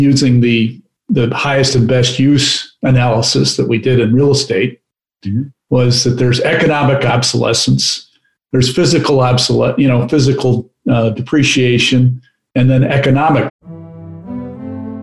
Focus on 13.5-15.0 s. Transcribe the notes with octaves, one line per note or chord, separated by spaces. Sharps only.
G2 E3
G2
F2 C3 G3 B3
G2 A3 C4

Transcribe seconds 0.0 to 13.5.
using the the highest and best use analysis that we did in real estate, mm-hmm. was that there's economic obsolescence, there's physical obsolete, you know, physical uh, depreciation, and then economic